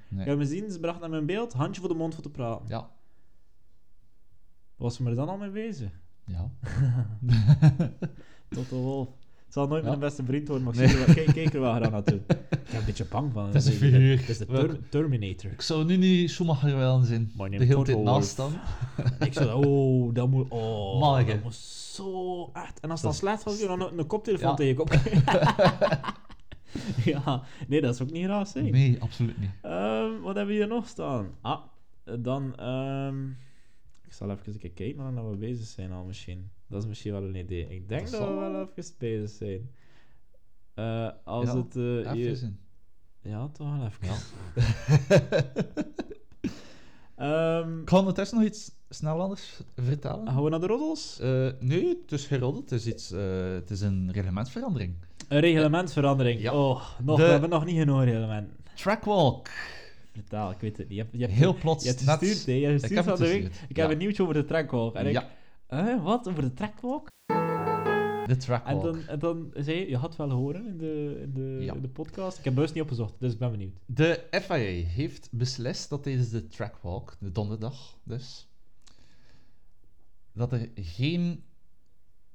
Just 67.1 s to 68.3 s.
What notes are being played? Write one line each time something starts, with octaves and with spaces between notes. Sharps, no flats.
E3 A4
A4
G#2
A4
A3 G#4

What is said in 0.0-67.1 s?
Nee. Ik heb hem gezien, ze brachten hem in beeld, handje voor de mond voor te praten. Ja. Was ze er dan al mee bezig? Ja. Toto Wolff. Het zal nooit Ja. mijn beste vriend worden, maar ik Nee. zie er wel- kijk, kijk er wel graag naartoe. Ik ben een beetje bang van. Het is een De- figuur. Is de Ter- Terminator. Ik zou nu niet Schumacher willen. My name De hele tijd naast staan. Ik zou oh, dat moet... Oh, dat moet zo echt... En als Dat dan slecht was, je dan een, koptelefoon Ja. tegen je kop. ja, nee, dat is ook niet raar zijn. Nee, absoluut niet. Ehm, wat hebben we hier nog staan? Ah, dan... ehm, ik zal even kijken waar we bezig zijn al misschien. Dat is misschien wel een idee. Ik denk Dat dat, we wel even bezig zijn. Eh, als Ja, het... Even hier- zien. Ja, toch wel even. Ja. Ehm, Ik ga ondertussen nog iets snel anders vertellen. gaan we naar de roddels? Eh, nee, het is geroddeld. Het is, iets, het is een reglementsverandering. Een reglementsverandering. Ja. Oh, nog, De- we hebben nog niet genoeg reglement. Trackwalk. Vertel, ik weet het niet. Je hebt, je hebt, Heel plots. je hebt net- gestuurd, hè? Je hebt Ik gestuurd heb van het de week. gestuurd, Ik heb een nieuwtje over de trackwalk. En ik, Huh, wat? Over de trackwalk?